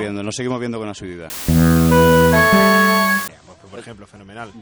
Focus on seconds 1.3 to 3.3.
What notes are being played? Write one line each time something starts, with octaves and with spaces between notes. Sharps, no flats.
E2
B4
A3 C#5
G3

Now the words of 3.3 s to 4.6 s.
Bien, pues, por ejemplo, fenomenal.